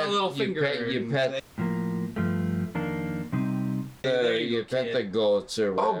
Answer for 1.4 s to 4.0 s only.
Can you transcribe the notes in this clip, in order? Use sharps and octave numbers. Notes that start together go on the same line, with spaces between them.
A2 F3 A#3
G2 F3 A3
F2 D#3 A#3 D4
C3 G3 C4 D#4